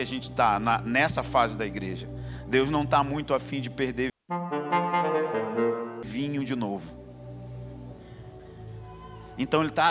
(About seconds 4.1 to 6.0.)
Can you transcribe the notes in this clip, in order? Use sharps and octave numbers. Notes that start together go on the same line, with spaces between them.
F3
D3
F3
F3
D#3
D#3
A2
A#2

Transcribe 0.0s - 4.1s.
a gente está, nessa fase da igreja. Deus não está muito afim de perder